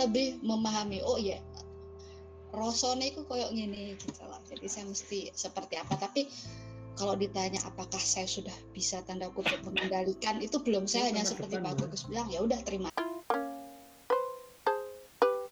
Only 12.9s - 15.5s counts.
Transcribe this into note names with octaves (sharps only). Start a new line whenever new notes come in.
E4 F4
A#3 C#4
B4 C5
G#4 C5 A5
G4 B4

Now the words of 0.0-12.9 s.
lebih memahami oh ya rosone itu koyok gini gitu loh. Jadi saya mesti seperti apa. Tapi kalau ditanya apakah saya sudah bisa tanda kutip mengendalikan itu belum saya hanya Nomor seperti Pak. Gugus bilang ya udah terima